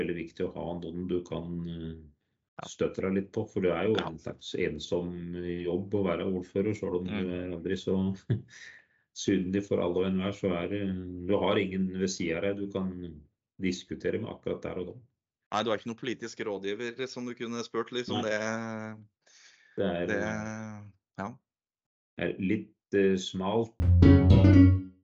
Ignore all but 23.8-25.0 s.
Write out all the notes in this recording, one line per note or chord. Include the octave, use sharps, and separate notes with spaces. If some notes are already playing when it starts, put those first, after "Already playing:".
Already playing: F2
F#2 C#3 C#4
F#2
D4
C#4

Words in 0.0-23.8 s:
veldig viktig å ha noen du kan eh, støtte deg litt på. For det er jo en slags ensom jobb å være ordfører, selv om du Mm. er aldri så synlig for alle og enhver. Så er det Du har ingen ved sida av deg du kan diskutere med akkurat der og da. Nei, du er ikke noen politisk rådgiver som du kunne spurt, liksom. Nei. Det, Det er, det Ja. er litt eh, smalt,